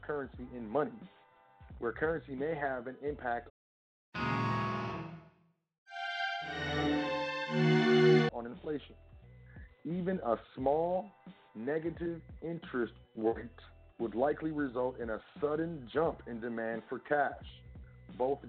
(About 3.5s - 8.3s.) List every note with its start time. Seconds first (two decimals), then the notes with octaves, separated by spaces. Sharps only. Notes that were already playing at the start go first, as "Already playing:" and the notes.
4.15 D#2 A#2 C#3 E3 F#3 G#3 A#5 C#6
5.85 F5 G5 G6
6.40 E2 D3 D4 F#5 A#6
6.82 C5 A5
7.41 D#3 A#3 F#4 F#6 A6 C7